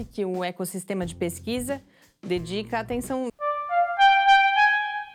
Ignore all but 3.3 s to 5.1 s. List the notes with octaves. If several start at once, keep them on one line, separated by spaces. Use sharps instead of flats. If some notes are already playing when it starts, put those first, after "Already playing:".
D5
F5
G5
G5
G#5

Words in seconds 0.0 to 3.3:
que o ecossistema de pesquisa dedica atenção